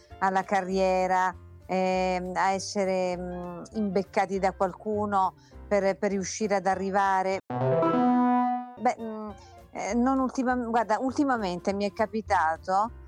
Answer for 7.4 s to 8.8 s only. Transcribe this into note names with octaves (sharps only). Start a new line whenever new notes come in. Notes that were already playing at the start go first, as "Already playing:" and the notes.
B2
C3
E3
E4
B3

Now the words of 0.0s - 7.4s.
alla carriera, ehm, a essere mh, imbeccati da qualcuno per, per riuscire ad arrivare.